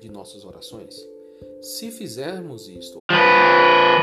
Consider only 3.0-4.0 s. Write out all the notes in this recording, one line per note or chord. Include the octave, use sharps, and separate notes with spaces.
F3 B4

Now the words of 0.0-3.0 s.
de nossas orações, se fizermos isto